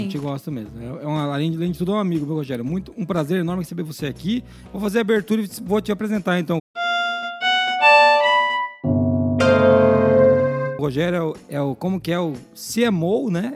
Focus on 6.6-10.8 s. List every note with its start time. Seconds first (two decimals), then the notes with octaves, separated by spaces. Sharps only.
6.78 F5
7.42 F#5
7.80 D5 A5
8.22 B5
8.84 G1 C2
9.40 C#3 A3 C5 D#5 F5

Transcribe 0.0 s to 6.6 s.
A gente gosta mesmo. É uma, além, de, além de tudo, é um amigo, meu Rogério. Muito, um prazer enorme receber você aqui. Vou fazer a abertura e vou te apresentar, então.